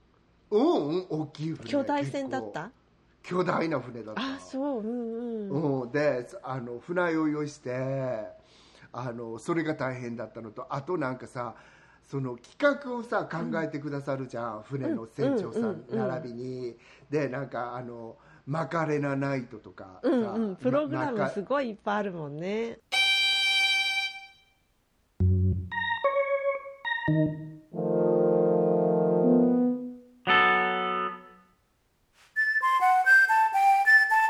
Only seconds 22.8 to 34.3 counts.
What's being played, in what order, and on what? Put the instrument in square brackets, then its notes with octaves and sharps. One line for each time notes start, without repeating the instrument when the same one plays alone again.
[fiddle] G5
[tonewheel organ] F#2
A#5
C#5
A#5
D#3
[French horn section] D#3 F3 A3
[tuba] B3
[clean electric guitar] F#3 B3 A4
[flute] A6
C6
F#5
G6
A5
G5
A6
A5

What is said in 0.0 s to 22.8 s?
うんうん大きい船巨大船だった？巨大な船だったあそううんうん。うん、であの船酔いをしてあのそれが大変だったのとあとなんかさその企画をさ考えてくださるじゃん、船の船長さんうんうんうん。並びに、でなんかあのマカレナナイトとかさ、うんうんプログラムななんかすごいいっぱいあるもんね。